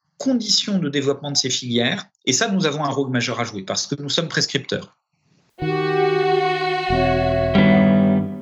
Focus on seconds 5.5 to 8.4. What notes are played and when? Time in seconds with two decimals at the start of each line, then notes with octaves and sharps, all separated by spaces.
5.62 D#3 F#4 G4
6.90 E1 C4 C#5 E5
7.55 G2 D#3 G3 B3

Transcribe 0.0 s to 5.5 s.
conditions de développement de ces filières. Et ça, nous avons un rôle majeur à jouer parce que nous sommes prescripteurs.